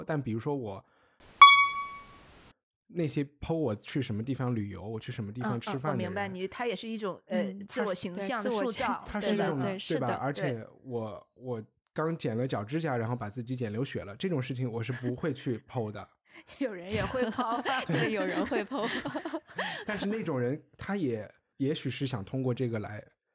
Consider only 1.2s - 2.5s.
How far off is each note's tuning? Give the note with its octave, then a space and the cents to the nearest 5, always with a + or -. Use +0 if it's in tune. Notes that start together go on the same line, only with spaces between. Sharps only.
C#6 +25